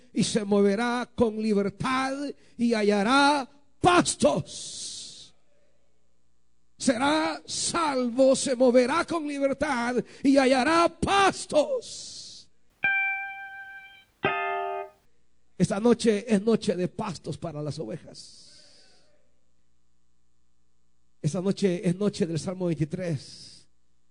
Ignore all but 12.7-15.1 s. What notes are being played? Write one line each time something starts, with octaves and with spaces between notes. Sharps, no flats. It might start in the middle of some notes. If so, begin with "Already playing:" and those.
G5
G4 D#5 F5 A5